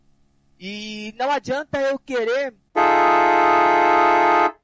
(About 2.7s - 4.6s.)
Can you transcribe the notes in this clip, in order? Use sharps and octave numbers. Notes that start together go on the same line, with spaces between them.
D#4 F4 G#4 A4 E5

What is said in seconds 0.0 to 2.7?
E não adianta eu querer